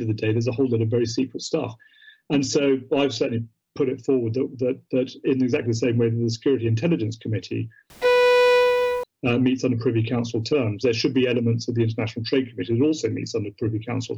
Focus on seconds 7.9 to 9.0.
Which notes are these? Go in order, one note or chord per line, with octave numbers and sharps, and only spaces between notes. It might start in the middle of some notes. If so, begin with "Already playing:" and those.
B4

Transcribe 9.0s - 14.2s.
uh, meets under Privy Council terms, there should be elements of the International Trade Committee that also meets under Privy Council